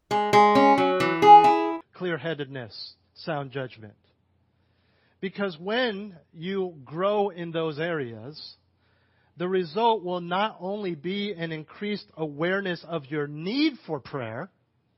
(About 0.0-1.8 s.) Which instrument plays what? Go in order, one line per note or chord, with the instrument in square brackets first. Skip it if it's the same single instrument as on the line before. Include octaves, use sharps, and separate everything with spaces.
[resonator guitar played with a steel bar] G#3
G#3
C#4
F#3
E3
G#4
E4